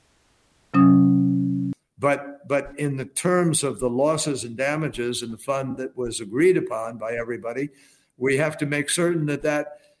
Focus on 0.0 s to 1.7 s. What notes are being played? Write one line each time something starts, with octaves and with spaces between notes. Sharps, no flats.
C3 F#3 C#4 D#6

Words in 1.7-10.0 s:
But, but in the terms of the losses and damages and the fund that was agreed upon by everybody, we have to make certain that that